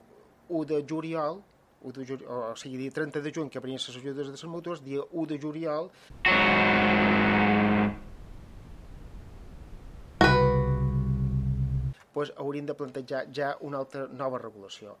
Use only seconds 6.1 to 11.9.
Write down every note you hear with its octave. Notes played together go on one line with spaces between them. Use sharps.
G#2 F#3 F#4
C2 C#3 G3 F#4 B4